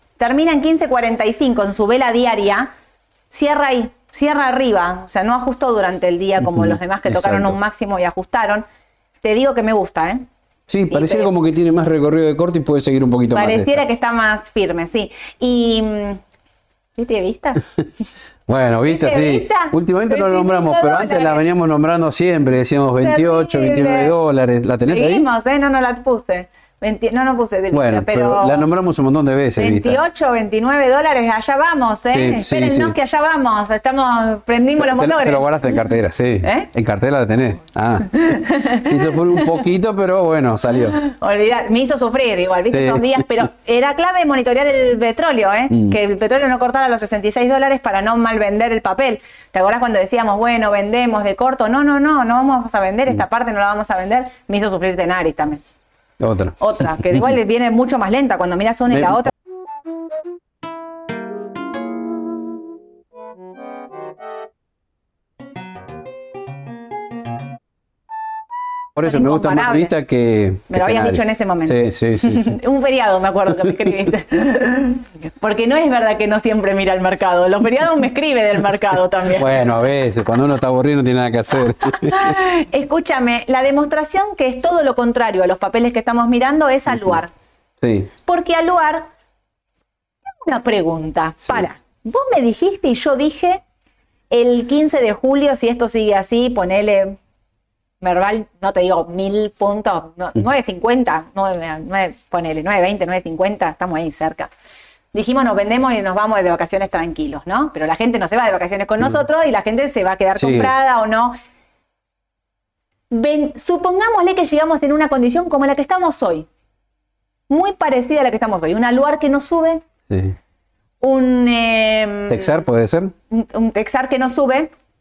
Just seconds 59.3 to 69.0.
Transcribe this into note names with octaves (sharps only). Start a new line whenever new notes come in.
F#4
A5
E4
D#5
F4
E4
G3 A#3
G#4
C#4 E4 F4
A#3 G#4 C#5
A3 B4
F#3
G#3 B3 C#4 G5
D#3 F#3 F#4 G4 C5
A3 G4 A4 D#5 E5 F#5
C#4
F#3
F#2
D#2
C5
G4
C#3
A#3
G#4
A#3
A#2
C#3
A5
B5